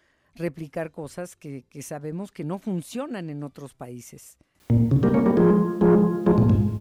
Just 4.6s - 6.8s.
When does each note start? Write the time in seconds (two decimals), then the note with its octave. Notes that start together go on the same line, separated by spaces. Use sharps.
4.70 A#2
4.91 C#3
5.03 G3 A#3
5.14 A#3 C#4
5.26 G3 A#3
5.37 F3 G#3
5.81 F3 G#3
6.26 F3 G#3
6.38 A#2
6.50 G#2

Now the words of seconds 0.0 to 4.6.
replicar cosas que, que sabemos que no funcionan en otros países.